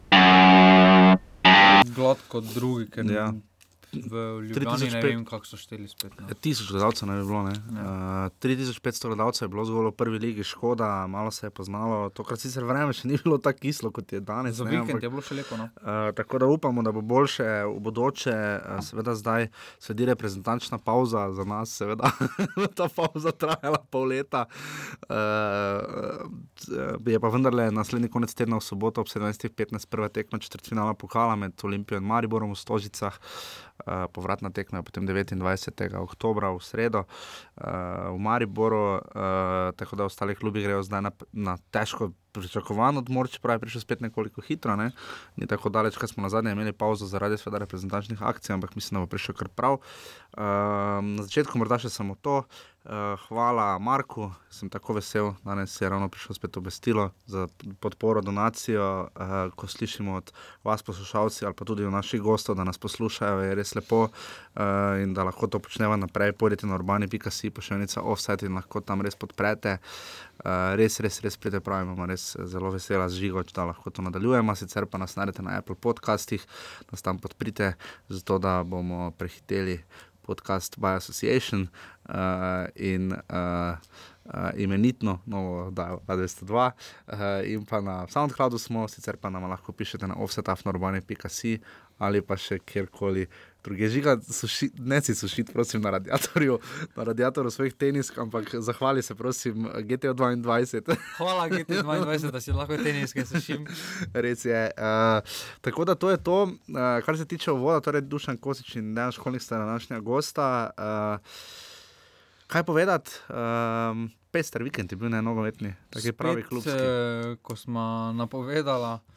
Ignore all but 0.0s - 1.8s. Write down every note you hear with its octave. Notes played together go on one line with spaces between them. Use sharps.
G2
F#2
F#2
G2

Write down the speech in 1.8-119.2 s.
Gladko drugi, ker Ja. V Ljubljani ne 3500 vem, kako so šteli spet. No. Tisoč gledalcev ne bi bilo. Ne? Ja. Uh, 3500 gledalcev je bilo zgolj v prvi ligi, škoda, malo se je poznalo. Tokrat sicer vreme še ni bilo tako kislo, kot je danes. Za ne, vikend ampak- je bilo še lepo. No. Uh, tako da upamo, da bo boljše v bodoče. Uh, seveda zdaj sledi reprezentančna pauza za nas, seveda ta pauza trajala pol leta. Uh, je pa vendarle naslednji konec tedna v soboto ob 17.15 prva tekma četrtfinala pokala med Olimpijo in Mariborom v Stožicah. Uh, povratna tekma je potem 29. oktober v sredo uh, v Mariboru, uh, tako da ostali klubi grejo zdaj na, na težko pričakovan odmor, čeprav je prišel spet nekoliko hitro. Ne? Ni tako daleč, ker smo na zadnje imeli pauzo zaradi sveda reprezentančnih akcij, ampak mislim, da bo prišel kar prav. Uh, na začetku morda še samo to. Uh, hvala Marku, sem tako vesel, danes je ravno prišlo spet obvestilo za podporo, donacijo. Uh, ko slišimo od vas, poslušalci, ali pa tudi od naših gostov, da nas poslušajo, je res lepo uh, in da lahko to počnemo naprej. Pojdite na še enica offset in lahko tam res podprete. Uh, res, res, res pridete prav, imamo res zelo vesela zžigo, da lahko to nadaljujemo. Sicer pa nas najdete na Apple podcastih, nas tam podprite, zato da bomo prehiteli podcast by Association uh, in uh, uh, imenitno novo oddajo 202. Uh, in pa na SoundCloudu smo, sicer pa nam lahko pišete na offsetafnorbani.si ali pa še kjerkoli. Druge žiga, suši, ne si sušiti, prosim, na radiatorju, na radiatorju svojih tenisk, ampak zahvali se, prosim, GTO 22. Hvala, GT22, da si lahko teniske sušim. Res je. Uh, tako da to je to, uh, kar se tiče uvoda, torej Dušan Kosič in Dejan Školnik sta današnja gosta. Uh, kaj povedati? Um, pester vikend je bil ne nogometni, tako je pravi klub. Eh, ko smo napovedala,